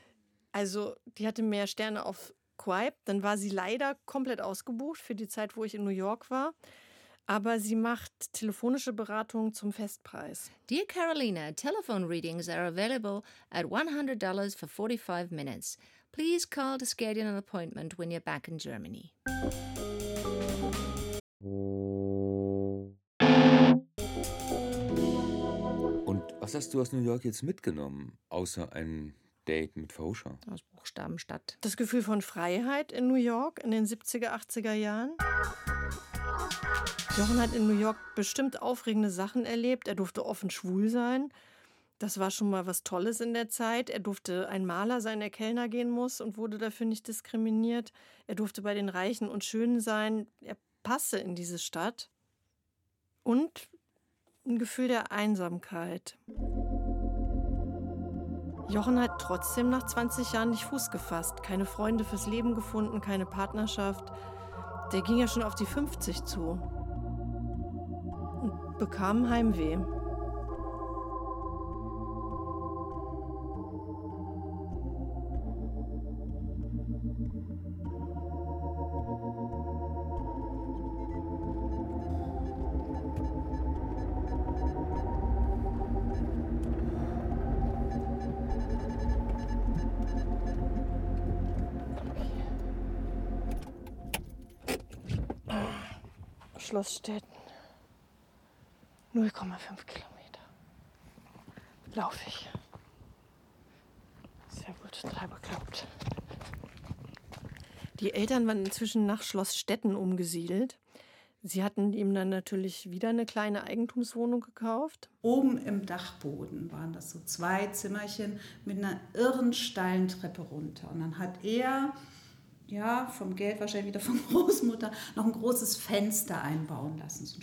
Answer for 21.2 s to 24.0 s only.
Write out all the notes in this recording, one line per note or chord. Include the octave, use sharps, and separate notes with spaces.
G2
D#3 B3 C4 A4